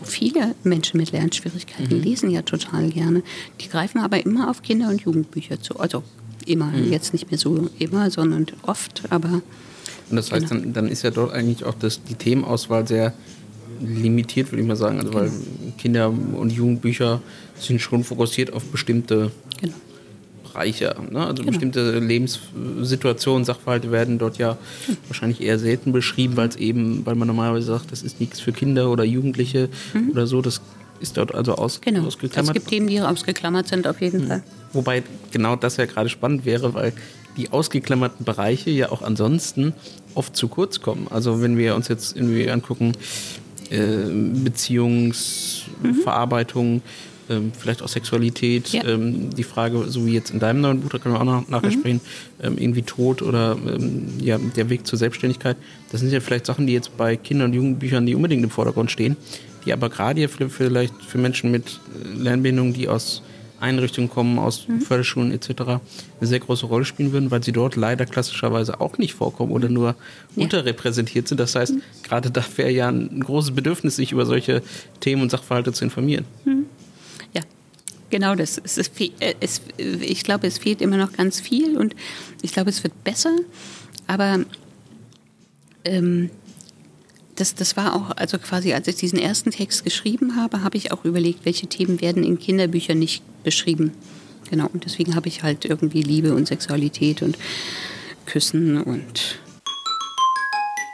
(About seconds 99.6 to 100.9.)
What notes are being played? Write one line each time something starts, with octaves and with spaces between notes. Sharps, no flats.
C#6
E6
C#6
C6
G#6
G#5
B6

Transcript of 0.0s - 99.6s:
viele Menschen mit Lernschwierigkeiten, mhm. lesen ja total gerne. Die greifen aber immer auf Kinder- und Jugendbücher zu. Also immer, mhm. jetzt nicht mehr so immer, sondern oft, aber. Und das heißt, genau. dann, dann ist ja dort eigentlich auch das, die Themenauswahl sehr limitiert, würde ich mal sagen. Also weil genau. Kinder- und Jugendbücher sind schon fokussiert auf bestimmte genau. Bereiche. Ne? Also genau. bestimmte Lebenssituationen, Sachverhalte werden dort ja mhm. wahrscheinlich eher selten beschrieben, weil es eben, weil man normalerweise sagt, das ist nichts für Kinder oder Jugendliche mhm. oder so. Das ist dort also aus, genau. ausgeklammert. Es gibt Themen, die ausgeklammert sind, auf jeden mhm. Fall. Wobei genau das ja gerade spannend wäre, weil die ausgeklammerten Bereiche ja auch ansonsten oft zu kurz kommen. Also wenn wir uns jetzt irgendwie angucken, äh, Beziehungsverarbeitung, mhm. vielleicht auch Sexualität, ja. Ähm, die Frage, so wie jetzt in deinem neuen Buch, da können wir auch noch nachher mhm. sprechen, ähm, irgendwie Tod oder ja, der Weg zur Selbstständigkeit. Das sind ja vielleicht Sachen, die jetzt bei Kinder- und Jugendbüchern nicht unbedingt im Vordergrund stehen, die aber gerade vielleicht für Menschen mit äh, Lernbehinderungen, die aus Einrichtungen kommen, aus mhm. Förderschulen etc., eine sehr große Rolle spielen würden, weil sie dort leider klassischerweise auch nicht vorkommen oder nur ja. unterrepräsentiert sind. Das heißt, mhm. gerade da wäre ja ein großes Bedürfnis, sich über solche Themen und Sachverhalte zu informieren. Mhm. Ja, genau das. Es ist, äh, es, ich glaube, es fehlt immer noch ganz viel und ich glaube, es wird besser, aber ähm, das, das war auch, also quasi, als ich diesen ersten Text geschrieben habe, habe ich auch überlegt, welche Themen werden in Kinderbüchern nicht beschrieben. Genau, und deswegen habe ich halt irgendwie Liebe und Sexualität und Küssen und